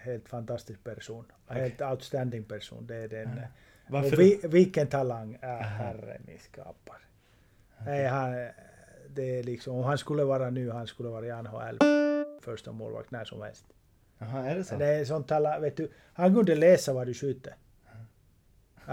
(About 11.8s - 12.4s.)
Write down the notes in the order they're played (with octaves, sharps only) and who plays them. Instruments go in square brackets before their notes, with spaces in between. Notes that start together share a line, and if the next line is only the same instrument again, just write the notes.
[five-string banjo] D4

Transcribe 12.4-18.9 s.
första målvakt när som helst. Jaha, är det så? Det är sånt tala, vet du, han kunde läsa vad du skjuter. Ja,